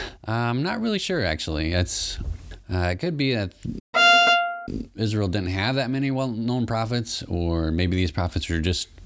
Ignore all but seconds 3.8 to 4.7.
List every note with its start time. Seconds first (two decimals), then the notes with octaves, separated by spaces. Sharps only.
3.95 F5